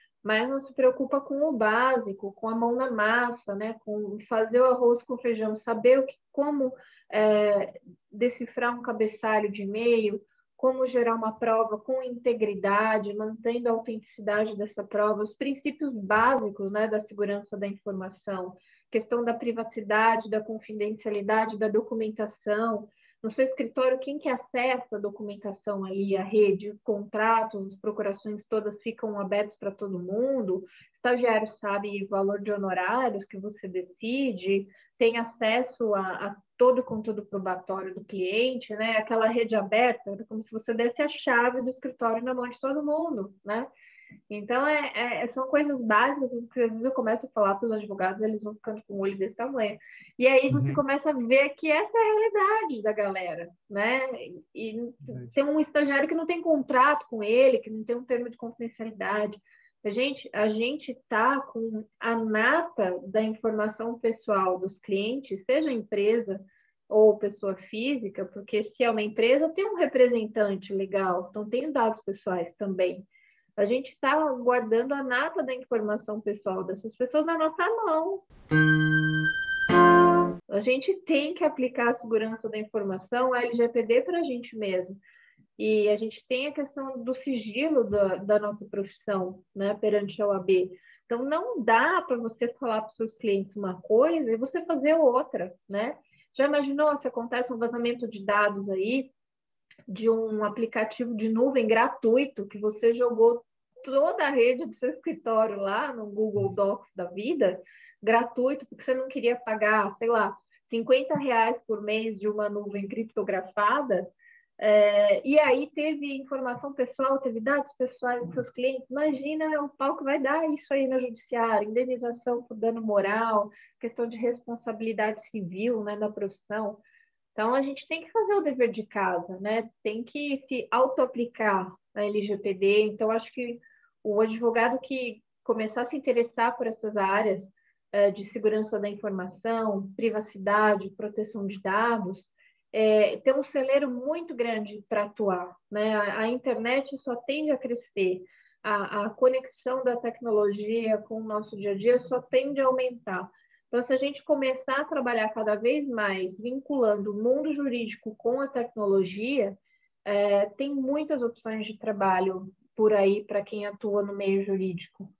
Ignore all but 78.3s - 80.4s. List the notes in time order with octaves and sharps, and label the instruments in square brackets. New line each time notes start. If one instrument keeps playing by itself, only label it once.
[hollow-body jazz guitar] D#3 [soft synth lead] G6
[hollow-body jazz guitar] F3 A3 C#4 [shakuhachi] F4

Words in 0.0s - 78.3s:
mas não se preocupa com o básico, com a mão na massa, né? Com fazer o arroz com feijão, saber o que, como é, decifrar um cabeçalho de e-mail, como gerar uma prova com integridade, mantendo a autenticidade dessa prova, os princípios básicos né, da segurança da informação, questão da privacidade, da confidencialidade da documentação, no seu escritório, quem que acessa a documentação ali, a rede, os contratos, procurações todas ficam abertas para todo mundo, estagiário sabe o valor de honorários que você decide, tem acesso a, a todo o conteúdo probatório do cliente, né? Aquela rede aberta, como se você desse a chave do escritório na mão de todo mundo, né? Então, é, é, são coisas básicas que às vezes eu começo a falar para os advogados, eles vão ficando com o olho desse tamanho. E aí você uhum. começa a ver que essa é a realidade da galera, né? E tem um estagiário que não tem contrato com ele, que não tem um termo de confidencialidade. A gente a gente está com a nata da informação pessoal dos clientes, seja empresa ou pessoa física, porque se é uma empresa, tem um representante legal, então tem dados pessoais também. A gente está guardando a nata da informação pessoal dessas pessoas na nossa mão.